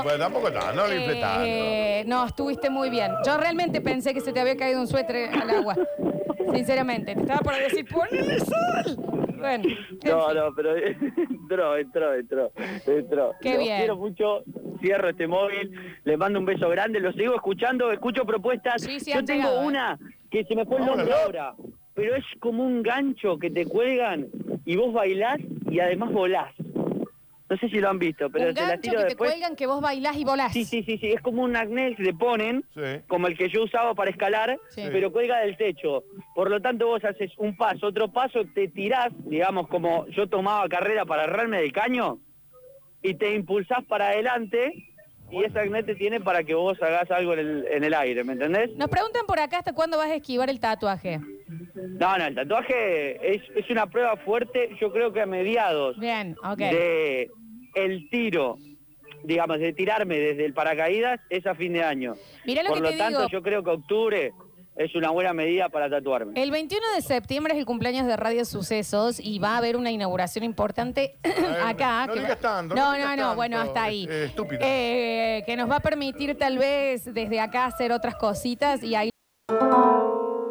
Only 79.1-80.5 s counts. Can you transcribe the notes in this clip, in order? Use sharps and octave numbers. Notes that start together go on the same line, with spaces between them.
A3
C4
B3
A#3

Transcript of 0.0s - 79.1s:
Bueno, tampoco tanto, no lo inflé tanto. Eh, no, estuviste muy bien. Yo realmente pensé que se te había caído un suéter al agua. Sinceramente, te estaba por decir, ponle sol. Bueno, en No, fin. no, pero entró, entró, entró, entró. Qué Los bien. quiero mucho, cierro este móvil, les mando un beso grande, los sigo escuchando, escucho propuestas. Sí, sí, Yo han tengo llegado, ¿eh? una que se me fue el nombre ¿no? ahora, pero es como un gancho que te cuelgan y vos bailás y además volás. No sé si lo han visto, pero un te la tiro que te después. cuelgan que vos bailás y volás. Sí, sí, sí, sí, es como un arnés que le ponen, Sí. como el que yo usaba para escalar, Sí. pero cuelga del techo. Por lo tanto, vos haces un paso, otro paso, te tirás, digamos, como yo tomaba carrera para agarrarme del caño, y te impulsás para adelante, y ese arnés te tiene para que vos hagas algo en el, en el aire, ¿me entendés? Nos preguntan por acá hasta cuándo vas a esquivar el tatuaje. No, no, el tatuaje es, es una prueba fuerte, yo creo que a mediados Bien, ok. de el tiro, digamos, de tirarme desde el paracaídas, es a fin de año. Mirá lo Por que lo te tanto, digo. yo creo que octubre es una buena medida para tatuarme. El 21 de septiembre es el cumpleaños de Radio Sucesos y va a haber una inauguración importante acá. no que digas va- tanto, No, no no, digas no, tanto, bueno, hasta ahí. eh, estúpido. Eh, que nos va a permitir tal vez desde acá hacer otras cositas y ahí